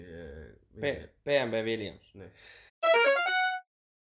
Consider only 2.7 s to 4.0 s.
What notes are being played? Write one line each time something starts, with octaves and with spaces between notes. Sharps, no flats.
E5
A#4
C#5
F5
F#5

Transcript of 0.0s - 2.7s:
P- BMW Williams. Niin.